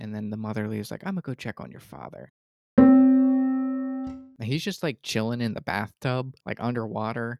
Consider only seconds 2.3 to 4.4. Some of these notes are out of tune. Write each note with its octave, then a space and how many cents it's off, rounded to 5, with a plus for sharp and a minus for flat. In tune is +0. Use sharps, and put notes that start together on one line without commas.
C4 +0 C#5 +15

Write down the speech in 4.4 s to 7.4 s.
And he's just like chilling in the bathtub, like underwater.